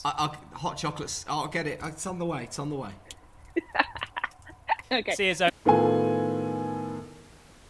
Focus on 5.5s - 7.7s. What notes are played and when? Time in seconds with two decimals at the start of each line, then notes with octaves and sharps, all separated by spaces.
5.65 A2 D#3 B3 F4 A4 G#5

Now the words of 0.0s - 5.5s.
I, I, hot chocolates. I'll get it. It's on the way. It's on the way. Okay. See you, Zoe.